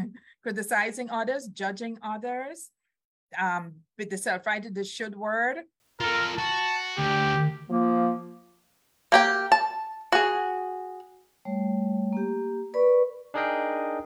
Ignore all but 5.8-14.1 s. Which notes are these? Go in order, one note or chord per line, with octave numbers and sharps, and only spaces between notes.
F4 A4 A#4
F#4 A5
D2 G4
F3 A#3
A#3 G4 G5
A5
F#4 G#4
G3 A3 C#5
A#3 G4
A#4 B4 D5 B5 C#6
D4 D#4 G#4 A#4 D#5 G5